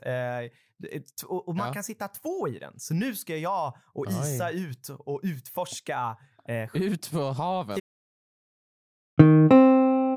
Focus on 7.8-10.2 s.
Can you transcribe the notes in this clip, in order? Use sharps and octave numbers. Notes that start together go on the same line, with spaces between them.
D#3
C4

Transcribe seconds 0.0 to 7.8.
Eh, och, man Ja. kan sitta två i den. Så nu ska jag och Isa ut och utforska eh, Ut på haven.